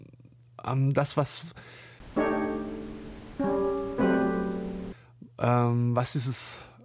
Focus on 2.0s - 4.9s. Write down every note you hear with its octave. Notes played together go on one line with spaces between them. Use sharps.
A3 D4 D#4 G4 C#5
G3 C#4
F#3 G3 A3 C4 B4